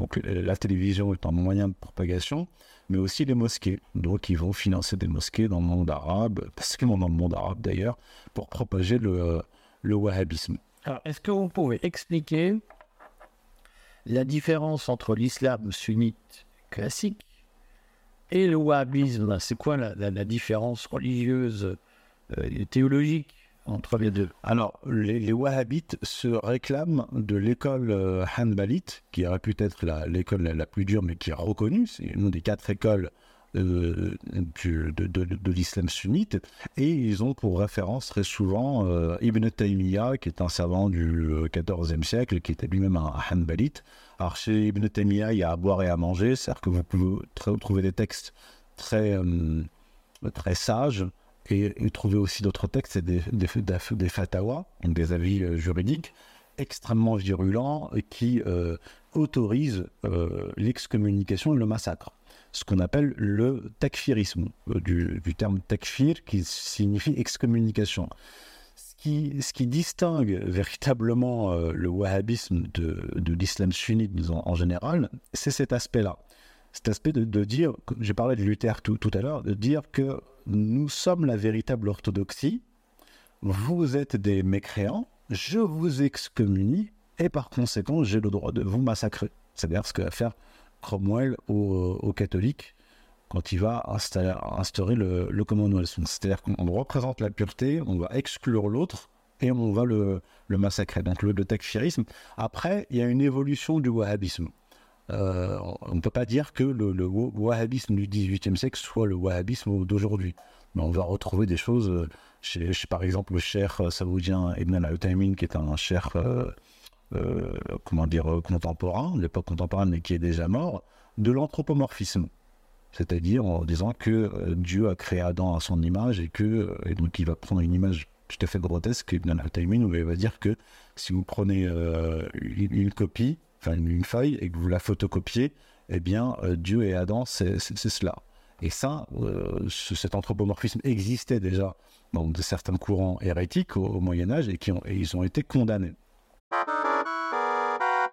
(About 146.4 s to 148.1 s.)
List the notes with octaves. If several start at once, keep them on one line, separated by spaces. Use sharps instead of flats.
F4 A4 C#5 D#5 G5 B5
D4 D#4 A4
C#4 D4 E4 G#4 A#4 D5
E4 C#6 F#6
B3 G#4 A#4 D5
F#4 B4 F5 G5 A#5 B5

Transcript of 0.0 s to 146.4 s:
Donc la télévision est un moyen de propagation, mais aussi les mosquées. Donc ils vont financer des mosquées dans le monde arabe, particulièrement dans le monde arabe d'ailleurs, pour propager le, wahhabisme. Alors est-ce que vous pouvez expliquer la différence entre l'islam sunnite classique et le wahhabisme? C'est quoi la différence religieuse? euh, théologique entre les deux Alors, les, les wahhabites se réclament de l'école euh, hanbalite, qui aurait pu être l'école la, plus dure, mais qui est reconnue. C'est une des quatre écoles euh, de, de- l'islam sunnite. Et ils ont pour référence très souvent euh, Ibn Taymiyyah, qui est un savant du XIVe siècle, qui était lui-même un, hanbalite. Alors, chez Ibn Taymiyyah, il y a à boire et à manger, c'est-à-dire que vous pouvez tr- trouver des textes très, euh, très sages et, et trouver aussi d'autres textes, c'est des, des, des, des fatawas, donc des avis euh, juridiques extrêmement virulents et qui euh, autorisent euh, l'excommunication et le massacre. Ce qu'on appelle le takfirisme, du, terme takfir qui signifie excommunication. Ce qui, distingue véritablement le wahhabisme de, l'islam sunnite en général, c'est cet aspect-là. Cet aspect de, de dire, j'ai parlé de Luther tout, tout à l'heure, de dire que nous sommes la véritable orthodoxie, vous êtes des mécréants, je vous excommunie et par conséquent j'ai le droit de vous massacrer. C'est d'ailleurs ce que va faire Cromwell aux, aux catholiques quand il va installer, instaurer le, le Commonwealth. C'est-à-dire qu'on représente la pureté, on va exclure l'autre et on va le, le massacrer. Donc le, le takfirisme. Après, il y a une évolution du wahhabisme. Euh, on ne peut pas dire que le, wahhabisme du XVIIIe siècle soit le wahhabisme d'aujourd'hui. Mais on va retrouver des choses euh, chez, chez par exemple, le cher saoudien Ibn al-Utaymin, qui est un cher, euh, euh, comment dire, euh, contemporain, l'époque contemporaine, mais qui est déjà mort, de l'anthropomorphisme. C'est-à-dire en disant que euh, Dieu a créé Adam à son image et que, euh, donc il va prendre une image tout à fait grotesque, Ibn al-Utaymin, où il va dire que si vous prenez euh, une copie, une, feuille, et que vous la photocopiez, eh bien, euh, Dieu et Adam, c'est cela. Et ça, euh, ce, cet anthropomorphisme existait déjà dans certains courants hérétiques au, Moyen Âge et, et ils ont été condamnés.